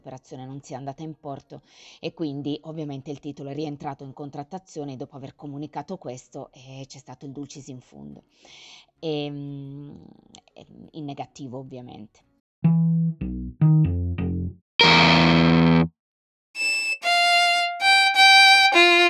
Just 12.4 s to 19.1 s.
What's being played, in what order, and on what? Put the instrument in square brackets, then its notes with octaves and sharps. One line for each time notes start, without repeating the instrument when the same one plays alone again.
[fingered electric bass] E3
B1
D#3
F2
F1
[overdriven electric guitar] E2 A#4
[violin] E7
F5
G5
G5
F4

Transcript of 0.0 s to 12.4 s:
operazione non sia andata in porto e quindi ovviamente il titolo è rientrato in contrattazione dopo aver comunicato questo e c'è stato il dulcis in fundo. E, ehm, in negativo ovviamente.